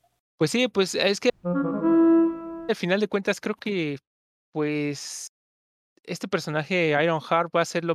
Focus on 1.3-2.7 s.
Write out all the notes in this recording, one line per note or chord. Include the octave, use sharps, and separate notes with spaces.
F3
C#4
E3
G#3
E4